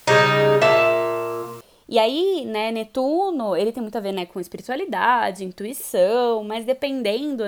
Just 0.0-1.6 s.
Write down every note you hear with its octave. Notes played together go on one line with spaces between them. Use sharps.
C#3 G3 D#4
A#2 E5 A5